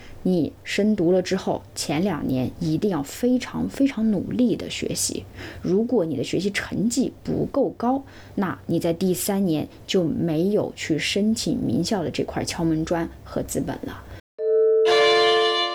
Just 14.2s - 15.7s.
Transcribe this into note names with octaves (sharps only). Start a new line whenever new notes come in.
A4 D#5
F4 D5